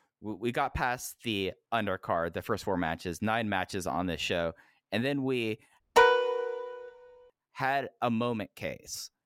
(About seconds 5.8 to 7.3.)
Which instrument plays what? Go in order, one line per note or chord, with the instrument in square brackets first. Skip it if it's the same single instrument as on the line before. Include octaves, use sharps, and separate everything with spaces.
[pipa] F#4 A#4 B4